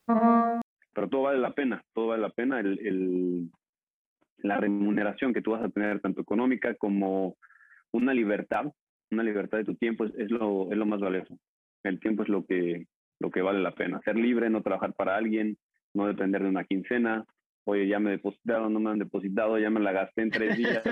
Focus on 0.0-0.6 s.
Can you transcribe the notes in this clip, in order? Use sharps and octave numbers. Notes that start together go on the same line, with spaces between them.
A#3
A3
A#3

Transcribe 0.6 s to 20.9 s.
pero todo vale la pena, todo vale la pena. El, el, la remuneración que tú vas a tener, tanto económica como una libertad, una libertad de tu tiempo, es, lo, es lo más valioso. el tiempo es lo que, lo que vale la pena. Ser libre, no trabajar para alguien, no depender de una quincena. Oye, ya me depositaron, no me han depositado, ya me la gasté en tres días